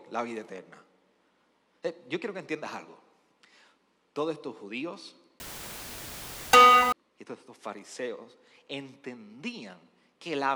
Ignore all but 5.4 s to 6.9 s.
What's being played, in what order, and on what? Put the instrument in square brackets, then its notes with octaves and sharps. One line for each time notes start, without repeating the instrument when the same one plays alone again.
[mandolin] B3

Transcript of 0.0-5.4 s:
la vida eterna. Eh, yo quiero que entiendas algo. Todos estos judíos